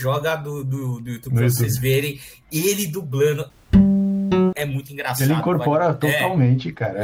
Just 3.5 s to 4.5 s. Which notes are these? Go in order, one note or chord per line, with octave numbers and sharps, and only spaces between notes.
G3
F#3